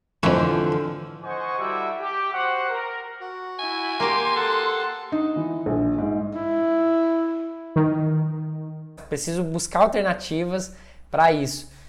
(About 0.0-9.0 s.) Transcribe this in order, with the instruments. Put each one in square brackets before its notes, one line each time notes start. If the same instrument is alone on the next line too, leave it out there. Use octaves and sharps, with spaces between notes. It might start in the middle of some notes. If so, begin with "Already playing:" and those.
[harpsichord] F2 A3 [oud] D3 F3 [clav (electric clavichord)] E3
[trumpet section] C5 D#5 F#5 G#5 C#6
G3 E4 F#4 G4 A4 E5
G4
F#4 G4 C5 F#5
A#4
[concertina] F#4
[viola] E4 [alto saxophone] G#5
[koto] A#3 G4 [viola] C6
[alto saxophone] A4 [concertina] F#5
[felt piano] D#4
E3
A#1
G#2
[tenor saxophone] E4
[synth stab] D#3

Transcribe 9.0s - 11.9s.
Preciso buscar alternativas para isso,